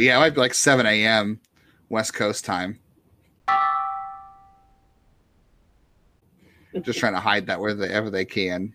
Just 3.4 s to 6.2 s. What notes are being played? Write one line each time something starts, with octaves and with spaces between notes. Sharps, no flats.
G5 C#6 D6 E6 A6 B6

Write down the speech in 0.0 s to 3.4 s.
Yeah, it might be like 7 a.m. West Coast time.